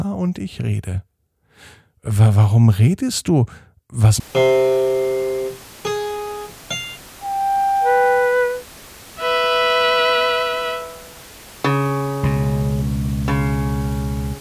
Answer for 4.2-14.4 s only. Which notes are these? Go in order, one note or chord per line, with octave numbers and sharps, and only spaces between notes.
C3
G#4
F5
G5
B4
B4 E5
C#3
C#2 B2
C#3